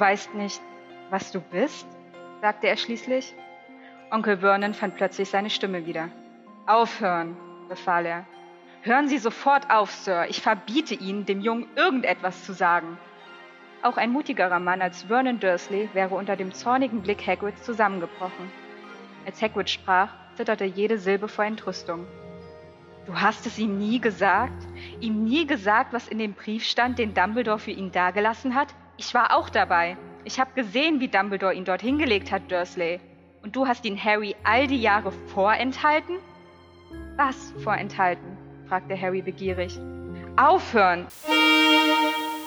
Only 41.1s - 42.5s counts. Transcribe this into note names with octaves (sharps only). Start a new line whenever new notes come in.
D#4 A#4